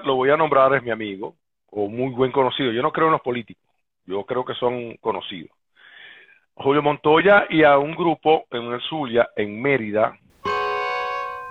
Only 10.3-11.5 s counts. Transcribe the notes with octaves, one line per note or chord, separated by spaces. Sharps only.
G#4 B4 C#5 F#5 C6 G6 D#7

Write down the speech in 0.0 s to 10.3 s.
lo voy a nombrar, es mi amigo, o muy buen conocido. Yo no creo en los políticos, yo creo que son conocidos. Julio Montoya y a un grupo en el Zulia, en Mérida,